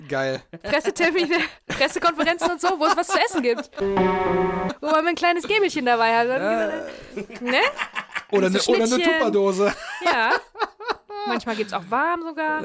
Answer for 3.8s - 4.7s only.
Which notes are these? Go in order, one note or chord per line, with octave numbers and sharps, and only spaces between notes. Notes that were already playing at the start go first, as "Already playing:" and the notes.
Already playing: G3
F#3
F3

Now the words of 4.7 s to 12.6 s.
Wo man ein kleines Gäbelchen dabei hat. Ne? Oder eine, So oder eine. Tupperdose. Ja. Manchmal gibt's auch warm sogar.